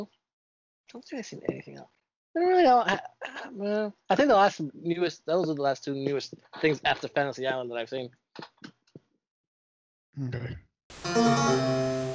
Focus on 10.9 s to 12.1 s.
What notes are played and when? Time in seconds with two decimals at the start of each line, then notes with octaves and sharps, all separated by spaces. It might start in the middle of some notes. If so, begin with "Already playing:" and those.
11.05 F3
11.15 A#3
11.26 C#3
11.36 C#4
11.47 C3